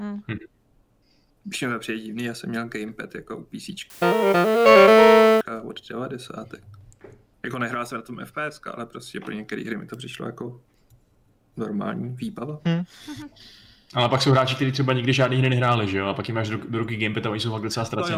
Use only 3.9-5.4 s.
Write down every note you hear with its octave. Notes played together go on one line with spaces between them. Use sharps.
F3 A#4
A3
G3
F3
A3
A#3
A3 C#5
G3
A3
A#4